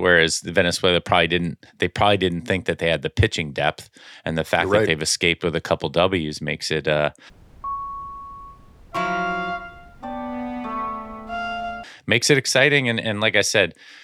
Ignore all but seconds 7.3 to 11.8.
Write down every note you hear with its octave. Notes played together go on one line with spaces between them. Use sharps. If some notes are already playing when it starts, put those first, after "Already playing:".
C#6
F3 F#3 E4 F5 C#6
B3 D5 G5 A5
A3
F5